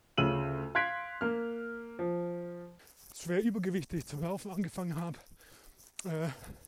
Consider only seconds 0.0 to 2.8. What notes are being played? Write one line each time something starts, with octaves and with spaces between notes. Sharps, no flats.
D2 C#3 F4 E6 D#7 F#7
F5 C6 F#6 G#6 B6 D7
A#3 F6
F3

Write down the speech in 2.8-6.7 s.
schwer übergewichtig zum Laufen angefangen habe. Äh,